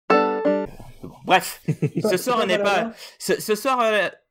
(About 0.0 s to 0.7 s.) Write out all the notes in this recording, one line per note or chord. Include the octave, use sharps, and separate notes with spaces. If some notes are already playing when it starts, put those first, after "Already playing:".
G3 B3 D4 A4
G3 D4